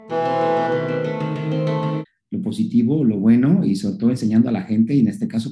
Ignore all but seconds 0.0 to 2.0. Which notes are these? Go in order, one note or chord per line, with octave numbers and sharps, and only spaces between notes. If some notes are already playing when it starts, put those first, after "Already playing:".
Already playing: A3
B2 E3
C4
A3
B2
D#3
C4
A3
D#3
D#3
C4
A3
D#3